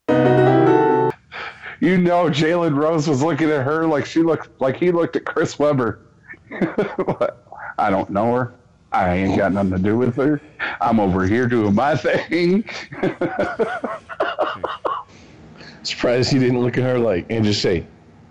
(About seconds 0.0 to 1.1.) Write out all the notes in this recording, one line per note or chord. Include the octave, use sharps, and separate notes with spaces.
C2 B3 D#4
C2 D#4 F#4
C3 F#4
E4 G4
D#3
F#4 A4
D#3
C3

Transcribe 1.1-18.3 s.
you know, Jalen Rose was looking at her like she looked like he looked at Chris Webber. I don't know her. I ain't got nothing to do with her. I'm over here doing my thing. surprised he didn't look at her like and just say,